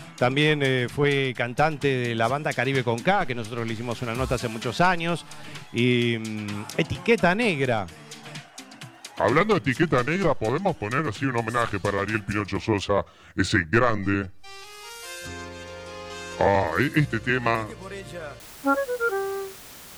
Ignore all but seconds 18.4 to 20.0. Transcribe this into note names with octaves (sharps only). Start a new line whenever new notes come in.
C#4
C#5
B4
A#4
G4